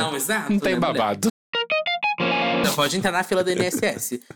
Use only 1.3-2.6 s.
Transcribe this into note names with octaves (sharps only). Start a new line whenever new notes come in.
A#4
D#5
F5
G#5
F3 A#3 C#4
G#5
F5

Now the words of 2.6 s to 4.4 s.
Já pode entrar na fila do INSS.